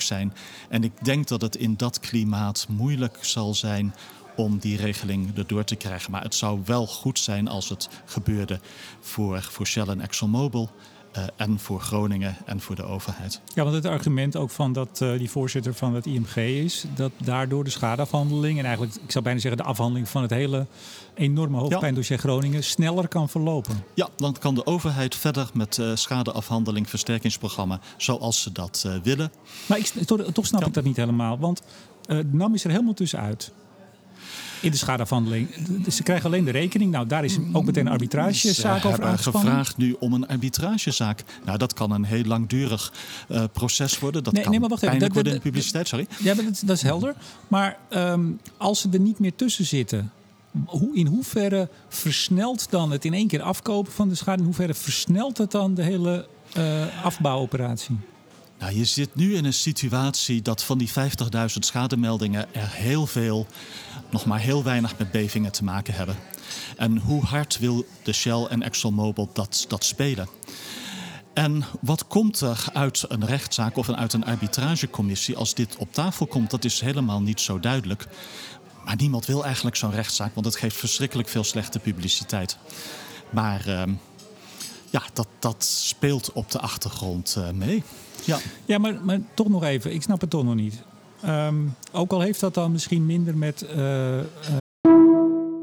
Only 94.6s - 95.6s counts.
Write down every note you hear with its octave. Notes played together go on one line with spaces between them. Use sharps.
E4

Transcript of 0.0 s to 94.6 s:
zijn. En ik denk dat het in dat klimaat moeilijk zal zijn om die regeling erdoor te krijgen. Maar het zou wel goed zijn als het gebeurde voor, voor Shell en ExxonMobil. Uh, en voor Groningen en voor de overheid. Ja, want het argument ook van dat uh, die voorzitter van het IMG is dat daardoor de schadeafhandeling en eigenlijk, ik zou bijna zeggen, de afhandeling van het hele enorme hoofdpijndossier. Groningen sneller kan verlopen. Ja, dan kan de overheid verder met uh, schadeafhandeling, versterkingsprogramma, zoals ze dat willen. Maar ik, toch, toch snap ja. ik dat niet helemaal, want NAM is er helemaal tussenuit in de schadeafhandeling. Ze krijgen alleen de rekening. Nou, daar is ook meteen een arbitragezaak over aangespannen. gevraagd nu om een arbitragezaak. Nou, dat kan een heel langdurig uh, proces worden. Dat nee, kan nee, maar wacht even. Dat, worden in de publiciteit, sorry. Ja, dat, dat is helder. Maar um, als ze er niet meer tussen zitten... Hoe, in hoeverre versnelt dan het in één keer afkopen van de schade? In hoeverre versnelt het dan de hele uh, afbouwoperatie? Je zit nu in een situatie dat van die 50.000 schademeldingen er heel veel, nog maar heel weinig met bevingen te maken hebben. En hoe hard wil de Shell en ExxonMobil dat, dat spelen? En wat komt er uit een rechtszaak of uit een arbitragecommissie als dit op tafel komt? Dat is helemaal niet zo duidelijk. Maar niemand wil eigenlijk zo'n rechtszaak, want het geeft verschrikkelijk veel slechte publiciteit. Maar. Uh, ja, dat, dat speelt op de achtergrond uh, mee. Ja, ja maar, maar toch nog even, ik snap het toch nog niet. Um, ook al heeft dat dan misschien minder met uh, uh,